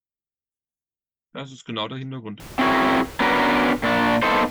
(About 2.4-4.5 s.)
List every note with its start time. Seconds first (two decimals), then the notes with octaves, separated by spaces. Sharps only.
2.59 C4 C#4 E4 F#4 G#4 A#4
3.20 B3 C#4 D4 F#4 A#4 B4
3.83 A#2 D4
4.22 A#3 B3 D#4 A4 C5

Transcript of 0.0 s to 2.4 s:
Das ist genau der Hintergrund,